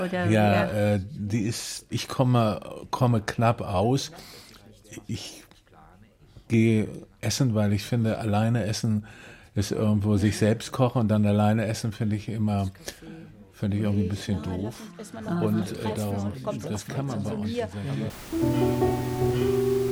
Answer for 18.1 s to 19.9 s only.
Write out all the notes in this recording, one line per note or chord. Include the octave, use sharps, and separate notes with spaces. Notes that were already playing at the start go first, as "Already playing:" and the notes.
E4
B2 D4
F#4
F#4
B2 F#4
G4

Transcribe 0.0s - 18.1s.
oder Ja, äh, die ist, ich komme, komme knapp aus. Ich gehe essen, weil ich finde, alleine essen ist irgendwo sich selbst kochen und dann alleine essen finde ich immer, finde ich irgendwie ein bisschen doof. Und äh, darum, das kann man bei uns.